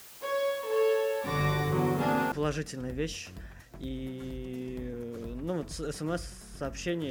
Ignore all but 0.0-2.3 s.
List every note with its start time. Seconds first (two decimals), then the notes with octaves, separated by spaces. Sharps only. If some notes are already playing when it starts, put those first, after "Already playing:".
0.21 C#5
0.67 A4 C#5
1.23 G1 D3 F#4 D6 A#6
1.67 E2 F#3
1.98 A#3 C4 D4 G#4